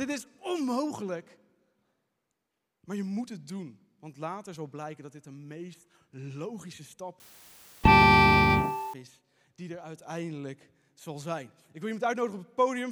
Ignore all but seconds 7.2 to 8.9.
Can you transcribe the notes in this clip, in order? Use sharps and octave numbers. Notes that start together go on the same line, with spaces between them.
D2 G2 A#2 G4 A5